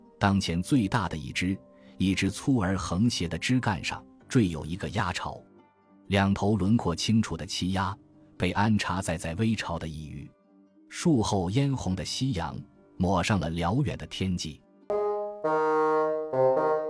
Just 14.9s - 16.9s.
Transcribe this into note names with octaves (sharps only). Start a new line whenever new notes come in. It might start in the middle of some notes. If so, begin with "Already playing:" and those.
Already playing: G#3
D#3
C3
D#3